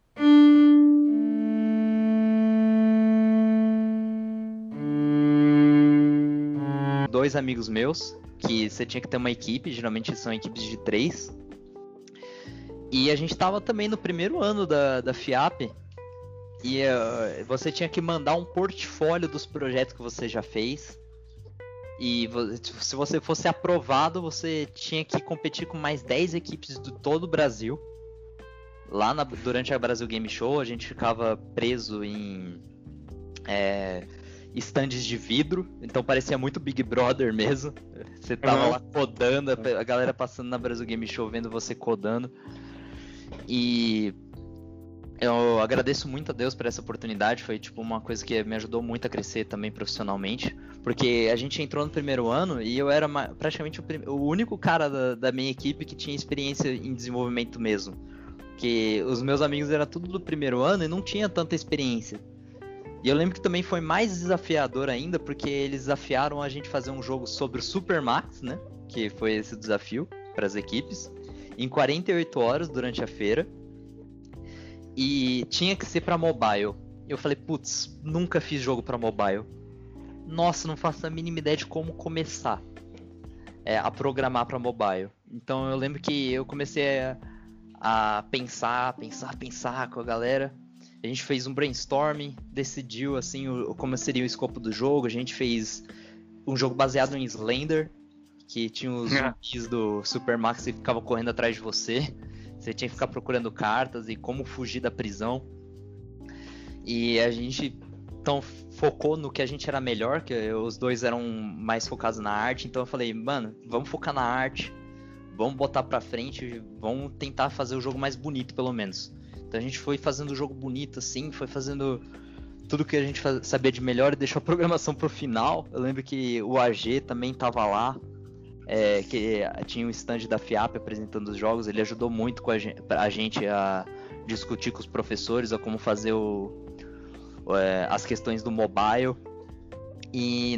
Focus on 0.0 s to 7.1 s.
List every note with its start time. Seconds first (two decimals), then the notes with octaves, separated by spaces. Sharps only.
0.18 D4
1.10 A3
4.76 D3
6.58 C#3